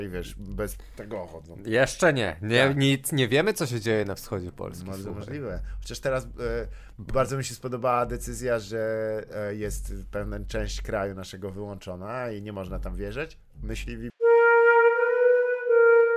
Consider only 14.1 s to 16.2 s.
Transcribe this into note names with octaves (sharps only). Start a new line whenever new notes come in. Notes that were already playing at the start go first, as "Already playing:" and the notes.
A#4
B4
A#4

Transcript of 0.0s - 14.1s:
i wiesz, bez tego chodzą. Jeszcze nie. nie Tak. Nic nie wiemy, co się dzieje na wschodzie Polski. Bardzo słuchaj. możliwe. Chociaż teraz e, bardzo mi się spodobała decyzja, że e, jest pewna część kraju naszego wyłączona i nie można tam wjeżdżać. Myśliwi